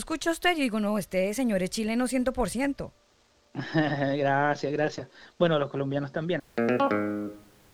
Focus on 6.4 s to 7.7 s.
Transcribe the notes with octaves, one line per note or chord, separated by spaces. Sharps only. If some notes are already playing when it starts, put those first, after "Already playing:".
A#2
B2
C#4
G#2